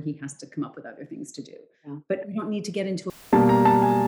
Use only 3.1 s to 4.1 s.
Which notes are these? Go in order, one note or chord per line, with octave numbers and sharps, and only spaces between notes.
B2 G3 A#3 A5
A#5
A5
G#5